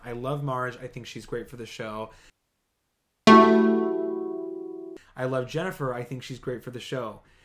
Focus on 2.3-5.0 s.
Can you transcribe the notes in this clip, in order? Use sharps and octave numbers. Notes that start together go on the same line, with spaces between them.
A3 E4 F#4 G4